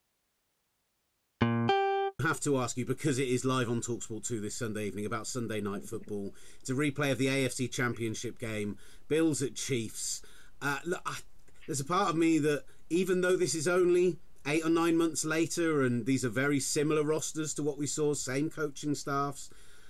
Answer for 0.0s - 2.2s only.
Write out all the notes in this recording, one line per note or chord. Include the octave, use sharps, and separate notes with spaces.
A#2
G4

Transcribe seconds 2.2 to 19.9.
have to ask you because it is live on Talksport 2 this Sunday evening about Sunday night football. It's a replay of the AFC Championship game, Bills at Chiefs. Uh, look, I, there's a part of me that even though this is only eight or nine months later, and these are very similar rosters to what we saw, same coaching staffs.